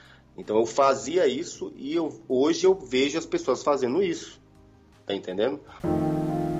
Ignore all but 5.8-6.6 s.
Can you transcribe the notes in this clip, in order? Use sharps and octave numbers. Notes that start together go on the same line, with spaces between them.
F2 D#3 A3 D#4
F4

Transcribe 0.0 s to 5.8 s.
Então eu fazia isso e eu, hoje eu vejo as pessoas fazendo isso. Tá entendendo?